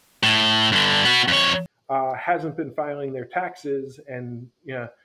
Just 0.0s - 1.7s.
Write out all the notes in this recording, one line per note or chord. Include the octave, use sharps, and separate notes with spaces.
A2
G2 D3
B3 F#4
F2 C#5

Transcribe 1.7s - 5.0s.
uh, hasn't been filing their taxes, and you know